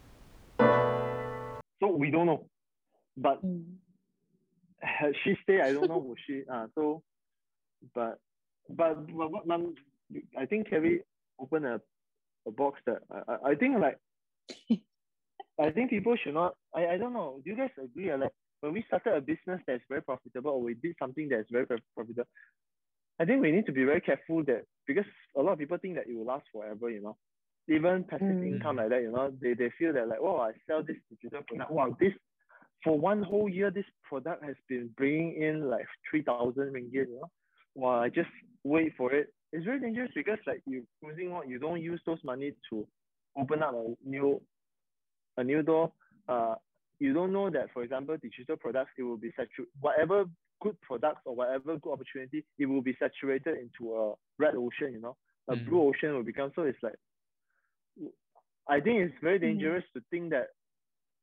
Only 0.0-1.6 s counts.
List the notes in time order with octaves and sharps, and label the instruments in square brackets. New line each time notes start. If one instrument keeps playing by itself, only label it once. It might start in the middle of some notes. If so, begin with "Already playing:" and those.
[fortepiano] B2 A3 D4 B4